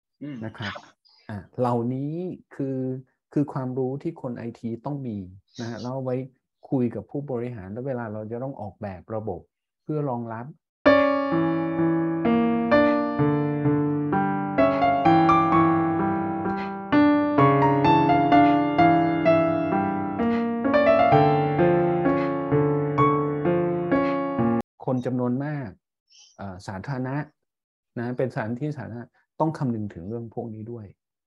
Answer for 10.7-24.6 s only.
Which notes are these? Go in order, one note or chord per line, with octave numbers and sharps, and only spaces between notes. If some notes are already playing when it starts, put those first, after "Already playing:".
C#4 D5
E3
E3
A#3
D4 D5
D3
D3
G3
C#4 E5
F5
E3 G5
D6
E3 C#6
G3
G3
D4
C#3 C#6
A#5
E3 A5
F5
D4 F5
E3 F5
E3 E5
G3
A#3
C#4
D5
E5
F5
D3 G5
F3
C#4
D3
D3 C#6
F3
C#4
A#2